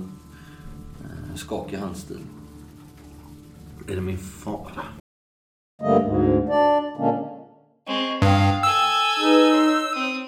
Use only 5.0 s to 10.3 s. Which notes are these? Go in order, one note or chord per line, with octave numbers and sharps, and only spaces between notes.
G2 D3 G3 A3 A#3 D#5
D2 G#2
D4 D5
A#2 D3 G#3 A#3 C#4 D4
G#3 C4 D#5 C#6
G2 F5 G5 D#6
A4 G#5 E6
D#4 G#4 B4
C#5 C6
C4 D#6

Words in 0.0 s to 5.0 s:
Eh, skakig handstil. Är det min fara